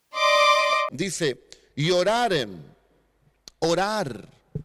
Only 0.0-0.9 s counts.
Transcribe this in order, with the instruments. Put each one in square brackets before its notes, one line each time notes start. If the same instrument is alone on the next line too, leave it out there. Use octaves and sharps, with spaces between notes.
[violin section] D5 D#5 C6 D6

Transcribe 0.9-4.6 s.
Dice, y oraren, orar,